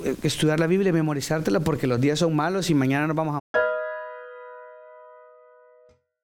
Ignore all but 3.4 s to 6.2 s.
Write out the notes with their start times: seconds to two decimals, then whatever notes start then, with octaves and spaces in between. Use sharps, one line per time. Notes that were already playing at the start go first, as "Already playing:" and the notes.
3.54 B4 D#5 F6 G#6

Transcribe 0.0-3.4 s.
estudiar la Biblia y memorizártela porque los días son malos y mañana nos vamos a